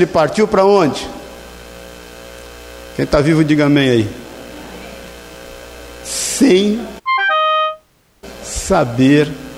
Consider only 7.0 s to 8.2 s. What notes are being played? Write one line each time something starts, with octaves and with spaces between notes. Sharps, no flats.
C6
G5
D#5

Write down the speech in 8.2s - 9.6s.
saber